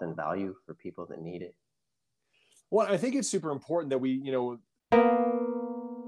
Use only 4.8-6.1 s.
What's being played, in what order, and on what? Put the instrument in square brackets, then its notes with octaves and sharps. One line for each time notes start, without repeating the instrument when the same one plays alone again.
[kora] A#3 B3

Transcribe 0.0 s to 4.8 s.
and value for people that need it. Well, I think it's super important that we you know